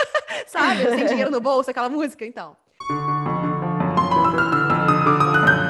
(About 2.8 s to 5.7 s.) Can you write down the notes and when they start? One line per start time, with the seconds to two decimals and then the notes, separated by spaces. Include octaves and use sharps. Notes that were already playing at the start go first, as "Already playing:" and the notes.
Already playing: C#6
2.89 D3
3.08 D3
3.26 F2
3.43 D3
3.62 F3
3.80 F#2
3.97 F#2 C6
4.11 E3 B5
4.24 E6
4.34 E3 F6
4.52 D3 E6
4.70 F2 E6
4.88 D3 D#6
5.06 D3 D6
5.20 F3 D#6
5.34 F#6
5.43 F#2 G6